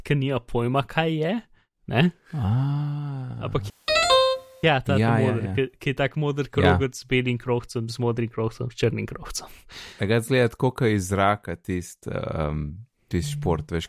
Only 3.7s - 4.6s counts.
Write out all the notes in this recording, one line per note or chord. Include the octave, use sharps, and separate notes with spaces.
D#5
E5
F5
C5